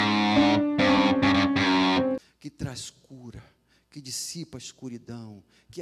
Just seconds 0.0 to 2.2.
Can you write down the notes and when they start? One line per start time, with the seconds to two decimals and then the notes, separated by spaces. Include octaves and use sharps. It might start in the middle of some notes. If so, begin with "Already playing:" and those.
Already playing: G#2 C#4
0.36 D4
0.79 G2 C4
0.87 C#4
0.95 C4
1.23 G2 C#4
1.34 G2
1.56 G2
1.66 F#2
1.97 C4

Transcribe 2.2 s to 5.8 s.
que traz cura, que dissipa a escuridão, que